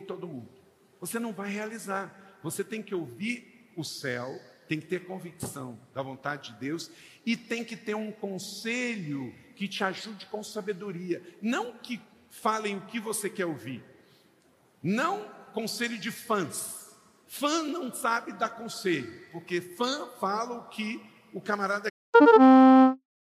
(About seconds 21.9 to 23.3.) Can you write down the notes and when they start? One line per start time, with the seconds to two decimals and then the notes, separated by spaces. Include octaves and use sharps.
22.15 A#4
22.21 D4
22.26 A#4
22.32 A4
22.38 C4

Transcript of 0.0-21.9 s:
todo mundo. Você não vai realizar. Você tem que ouvir o céu, tem que ter convicção da vontade de Deus e tem que ter um conselho que te ajude com sabedoria. Não que falem o que você quer ouvir. Não conselho de fãs. Fã não sabe dar conselho, porque fã fala o que o camarada